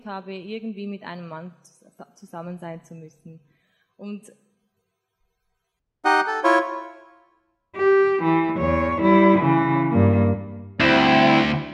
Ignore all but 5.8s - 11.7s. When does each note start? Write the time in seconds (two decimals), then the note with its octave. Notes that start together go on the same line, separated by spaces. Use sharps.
6.05 D#4 G4 D#5 F#5
6.27 A4
6.44 E4 F4 C#5
7.76 G4
8.23 E3
8.57 E2 C#5
9.01 G3 E4
9.39 C#3 E3
9.90 G2 A#3
10.80 D2 G3 C4 E4